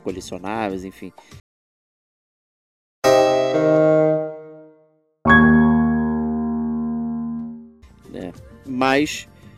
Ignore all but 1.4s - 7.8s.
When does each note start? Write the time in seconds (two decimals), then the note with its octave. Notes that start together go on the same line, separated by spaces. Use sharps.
3.04 C3 D#4 E5
3.54 D#3
5.25 D#2 C#6 G#6